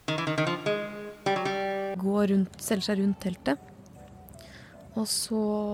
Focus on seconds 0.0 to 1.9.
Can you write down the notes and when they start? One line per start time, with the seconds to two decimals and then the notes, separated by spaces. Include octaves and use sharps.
0.08 D#3
0.18 E3
0.27 D#3
0.38 D#3
0.47 F3
0.66 G#3
1.26 G3
1.36 F#3
1.45 G3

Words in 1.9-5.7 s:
går rundt, selger seg rundt teltet. Og så